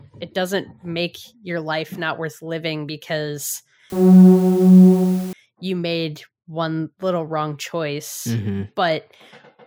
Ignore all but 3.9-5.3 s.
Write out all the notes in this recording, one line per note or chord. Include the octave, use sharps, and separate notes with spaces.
F#3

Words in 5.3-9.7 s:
you made one little wrong choice Mhm. but